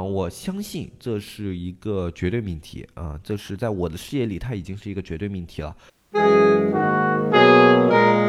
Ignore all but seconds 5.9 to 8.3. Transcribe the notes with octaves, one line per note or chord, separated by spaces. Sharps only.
F#2 E3 G#3 G#4
G#2 D#3 A#3 F#4
B2 F#3 A#3 G#4
A#2 G#3 A#4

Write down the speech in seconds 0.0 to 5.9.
我相信这是一个绝对命题啊，这是在我的视野里它已经是一个绝对命题了。